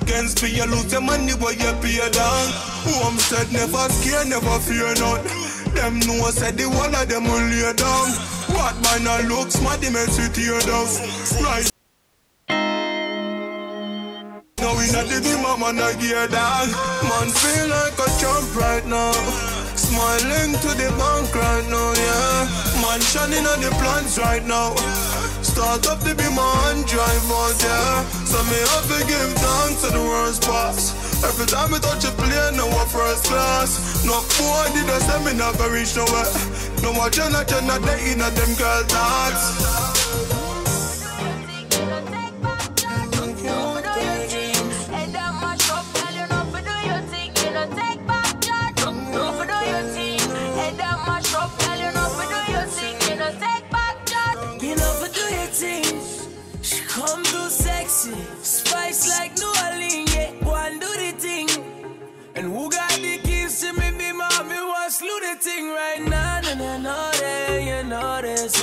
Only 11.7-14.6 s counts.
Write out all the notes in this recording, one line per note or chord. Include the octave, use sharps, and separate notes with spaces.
G#3 C4 D#4 F4 D#5 E5